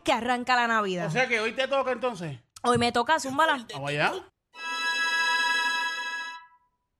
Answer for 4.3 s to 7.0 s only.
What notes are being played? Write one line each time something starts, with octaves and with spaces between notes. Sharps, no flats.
B5 E6 G#6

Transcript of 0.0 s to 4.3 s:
que arranca la Navidad. O sea que hoy te toca entonces. Hoy me toca zúmbala. Vamos allá.